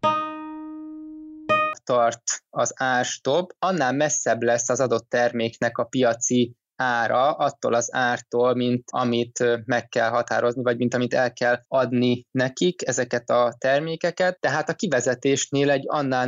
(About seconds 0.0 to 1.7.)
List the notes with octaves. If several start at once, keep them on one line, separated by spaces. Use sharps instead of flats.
D#4
D#5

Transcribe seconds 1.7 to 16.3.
tart az árstop, annál messzebb lesz az adott terméknek a piaci ára attól az ártól, mint amit meg kell határozni, vagy mint amit el kell adni nekik, ezeket a termékeket. Tehát a kivezetésnél egy annál